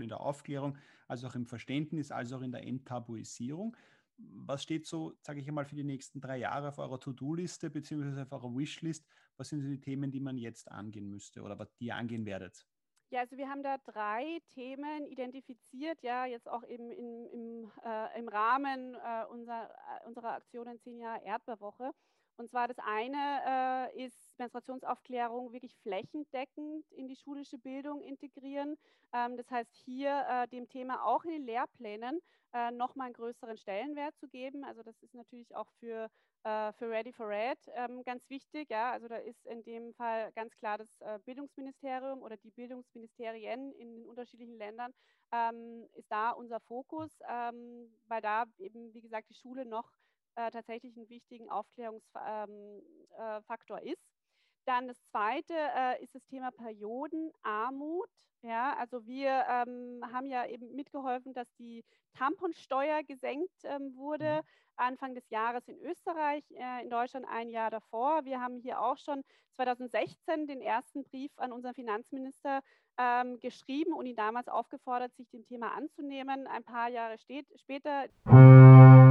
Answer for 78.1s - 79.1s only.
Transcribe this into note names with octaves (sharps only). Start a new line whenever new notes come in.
C3